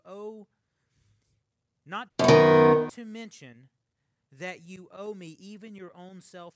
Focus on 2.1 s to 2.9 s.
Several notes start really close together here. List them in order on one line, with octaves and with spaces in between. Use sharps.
F#2 B3 D#3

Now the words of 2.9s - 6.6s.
to mention that you owe me even your own self